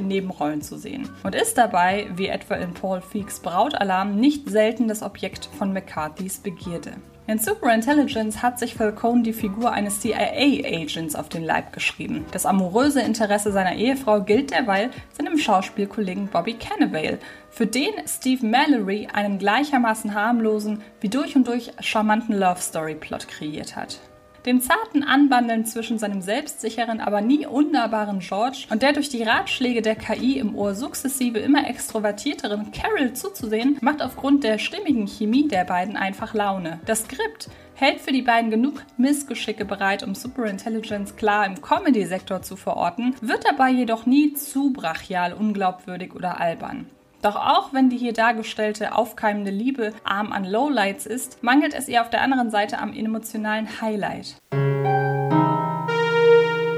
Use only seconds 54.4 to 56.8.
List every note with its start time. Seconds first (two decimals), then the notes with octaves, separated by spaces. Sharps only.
54.52 C#3
54.85 G5
55.30 E3 D#4
55.88 A#4